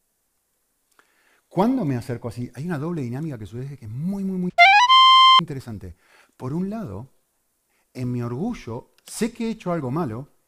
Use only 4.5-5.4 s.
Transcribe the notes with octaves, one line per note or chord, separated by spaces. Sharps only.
F5
G5
G#5
B5
C6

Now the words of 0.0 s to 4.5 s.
Cuando me acerco así, hay una doble dinámica que sucede que es muy, muy, muy